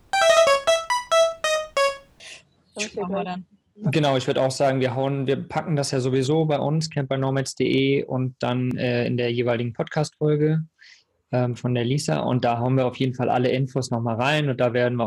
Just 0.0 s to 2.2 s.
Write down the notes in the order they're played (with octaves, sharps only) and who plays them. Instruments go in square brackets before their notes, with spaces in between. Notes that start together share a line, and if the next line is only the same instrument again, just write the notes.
[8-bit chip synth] G5
E5
D#5
E5
C#5
E5
B5
E5
D#5
C#5